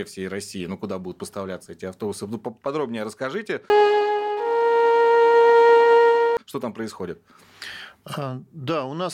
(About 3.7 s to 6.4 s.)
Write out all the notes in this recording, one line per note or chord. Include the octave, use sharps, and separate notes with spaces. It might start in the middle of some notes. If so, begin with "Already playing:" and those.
Already playing: G#4
A#4